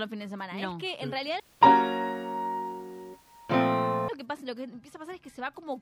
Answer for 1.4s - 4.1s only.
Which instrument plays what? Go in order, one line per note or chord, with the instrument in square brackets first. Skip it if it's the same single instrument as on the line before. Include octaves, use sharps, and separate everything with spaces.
[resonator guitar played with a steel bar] F#3 A#3 C#4 F#4 [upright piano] A#5
[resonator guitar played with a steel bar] A#2 F3 A3 C4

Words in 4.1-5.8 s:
lo que pasa, lo que empieza a pasar es que se va como